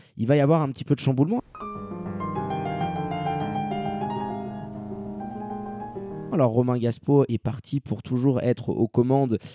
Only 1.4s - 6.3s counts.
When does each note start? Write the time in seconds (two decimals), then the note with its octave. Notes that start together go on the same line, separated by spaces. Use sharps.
1.55 D#6
1.60 G#3 D6
1.75 G2
1.91 F3
2.06 G2
2.20 D#3 C6
2.35 C3 G#5
2.50 D#3 G5
2.65 D#3 F5
2.81 F2 G5
2.95 D3 G5
3.10 D3 F5
3.25 D3 G5
3.40 G#2 G5
3.55 G#2 G5
3.70 G3 F5
3.85 G#2 G5
4.01 C3 G#5
4.10 A#5
4.15 C3 G#5
4.30 C3 F5
4.46 C3
4.60 G#2
4.75 G#2
4.91 G3
5.05 G#2
5.20 A#2 G5
5.31 G5
5.35 G#3
5.40 G#5
5.50 G#3 G5
5.65 A#2 G5
5.80 G#2 G#5
5.95 G3
6.11 D#3